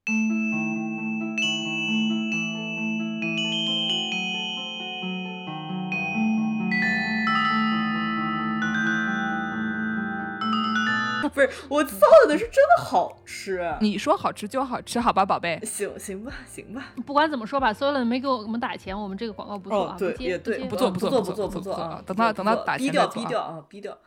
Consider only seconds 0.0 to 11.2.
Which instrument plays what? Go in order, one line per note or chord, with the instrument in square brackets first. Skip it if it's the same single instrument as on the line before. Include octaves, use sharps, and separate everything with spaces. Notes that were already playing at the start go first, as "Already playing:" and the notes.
[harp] A3 [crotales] E7
[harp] E4
D#3
D#3
A3
E4
[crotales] E7
[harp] D#3 [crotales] F#7
[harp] D#3
A3
E4
[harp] E3 [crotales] E7
[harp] A4
A3
E4
[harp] E3 [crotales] D#7
[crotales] F#7
[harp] A4
[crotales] G7
[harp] C4 [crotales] G7
[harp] F#4 [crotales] F#7
[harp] F#3 [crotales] D#7
[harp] A4
C4
F#4
F#3
A4
D#3
F#3
[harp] G2 [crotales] D#7
[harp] A3
D#3
F#3
[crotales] B6
[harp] G2 [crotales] A6
[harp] A3
[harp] D#3 [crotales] E6
[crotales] D#6
E6
[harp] A3
E2
E2
D#3
A3
[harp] E2 [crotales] F#6
[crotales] G6
[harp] E2 [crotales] F#6
[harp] G3
D#4
A2
A2
G3
D#4
[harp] A2 [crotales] E6
[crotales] D#6
[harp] A2 [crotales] E6
[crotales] F#6
[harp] B2 [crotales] A6